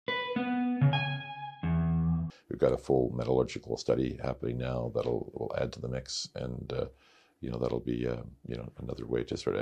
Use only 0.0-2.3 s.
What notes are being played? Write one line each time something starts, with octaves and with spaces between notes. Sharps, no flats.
B4
B3
C#3
G#5
E2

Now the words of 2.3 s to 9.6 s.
we've got a full metallurgical study happening now that'll will add to the mix, and uh, you know that'll be uh, you know another way to sort of.